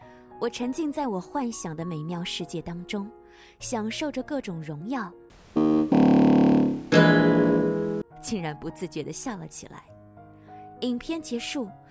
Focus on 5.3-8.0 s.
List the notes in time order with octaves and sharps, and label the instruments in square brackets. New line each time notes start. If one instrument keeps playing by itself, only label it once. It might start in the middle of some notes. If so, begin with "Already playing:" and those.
[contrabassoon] D#2
D1
[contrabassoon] A#1 [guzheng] E3 G#3 B4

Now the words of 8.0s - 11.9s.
竟然不自觉地笑了起来。影片结束，